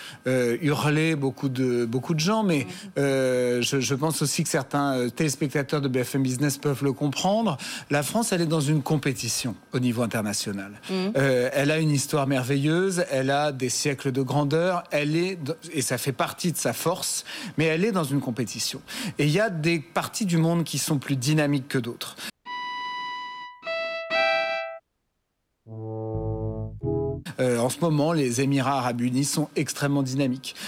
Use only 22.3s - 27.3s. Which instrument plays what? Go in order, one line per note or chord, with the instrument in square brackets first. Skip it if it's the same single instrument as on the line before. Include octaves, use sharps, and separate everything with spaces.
[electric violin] B5
E5
E5 G5
[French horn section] A2
[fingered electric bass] G#1
[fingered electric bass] F1 B2 D3 [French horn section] E4 G#4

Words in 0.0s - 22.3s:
euh, hurler beaucoup de beaucoup de gens, mais euh, je, je, pense aussi que certains téléspectateurs de BFM Business peuvent le comprendre. La France, elle est dans une compétition au niveau international. Mmh. Euh, elle a une histoire merveilleuse, elle a des siècles de grandeur, elle est et ça fait partie de sa force, mais elle est dans une compétition. Et il y a des parties du monde qui sont plus dynamiques que d'autres.